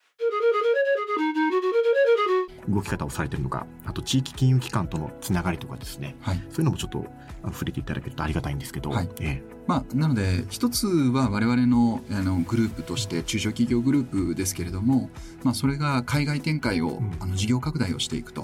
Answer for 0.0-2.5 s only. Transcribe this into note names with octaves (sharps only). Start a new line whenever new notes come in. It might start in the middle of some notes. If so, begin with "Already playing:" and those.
A#4
G#4
A#4
G#4
A#4
C#5
C#5
G#4
G#4
D#4
D#4
F#4
F#4
A#4
A#4
C#5
A#4
G#4
F#4